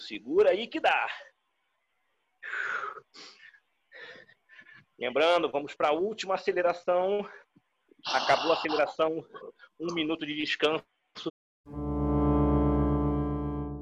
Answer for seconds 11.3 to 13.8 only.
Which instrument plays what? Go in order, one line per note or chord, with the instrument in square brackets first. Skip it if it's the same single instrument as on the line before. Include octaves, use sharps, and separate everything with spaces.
[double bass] C#2 D3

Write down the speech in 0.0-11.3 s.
Segura aí que dá. Lembrando, vamos para a última aceleração. Acabou a aceleração, um minuto de descanso